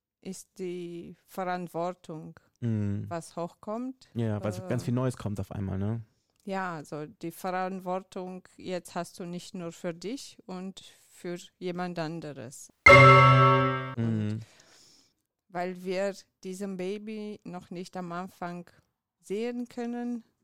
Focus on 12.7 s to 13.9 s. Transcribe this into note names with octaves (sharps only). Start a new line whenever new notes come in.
C3 C#5 E6 C7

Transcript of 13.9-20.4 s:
Mhm. Und weil wir diesem Baby noch nicht am Anfang sehen können,